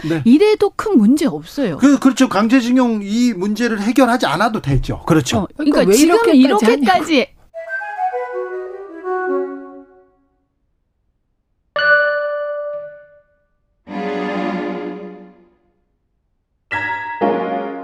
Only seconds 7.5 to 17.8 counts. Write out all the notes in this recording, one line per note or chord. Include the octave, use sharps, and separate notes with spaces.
E5
G6
G#5
F#5
B4
F#4
D#5
G4
E4
F#4
C#4
D5 F#6
F#3 G3 B3 D4 F4 G#4
A#5 G#6 B6 E7
F#3 G#3 A#3 C#4 F4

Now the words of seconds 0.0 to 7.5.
네. 이래도 큰 문제 없어요. 그, 그렇죠. 강제징용 이 문제를 해결하지 않아도 되죠. 그렇죠. 어, 그러니까, 그러니까 왜 지금 이렇게까지 이렇게까지